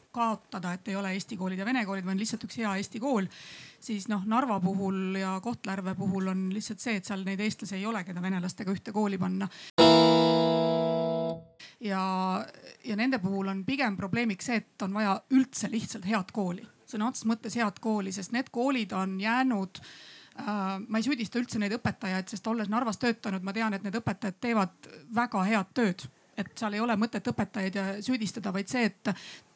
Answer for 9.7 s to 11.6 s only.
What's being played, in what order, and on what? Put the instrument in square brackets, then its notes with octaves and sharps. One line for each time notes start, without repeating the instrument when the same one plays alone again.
[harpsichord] E3 A#3 E4